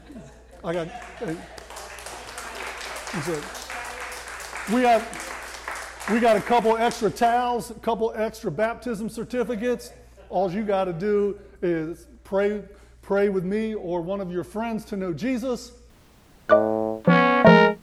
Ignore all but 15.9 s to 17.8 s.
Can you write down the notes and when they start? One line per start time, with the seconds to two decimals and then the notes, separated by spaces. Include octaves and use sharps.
16.49 A2 D#5 D6 F#6
17.08 F3 B3 C#4
17.45 F3 G#3 A3 A#4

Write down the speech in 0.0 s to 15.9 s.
I got. So we have we got a couple extra towels, a couple extra baptism certificates. All you got to do is pray pray with me or one of your friends to know Jesus,